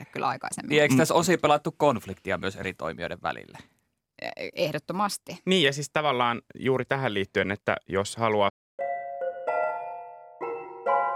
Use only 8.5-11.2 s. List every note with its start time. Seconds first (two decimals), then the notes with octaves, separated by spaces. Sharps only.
8.79 C#5 F5
9.21 C5
9.47 B4 D#5 F5 A5 A#5
9.63 A5
10.41 F4 F#4 A#4 G5 A#5
10.86 B4 C#5 F5 G#5 B5 C6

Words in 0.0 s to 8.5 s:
kyllä aikaisemmin. Niin eikö tässä osin pelattu konfliktia myös eri toimijoiden välillä? Ehdottomasti. Niin ja siis tavallaan juuri tähän liittyen, että jos haluaa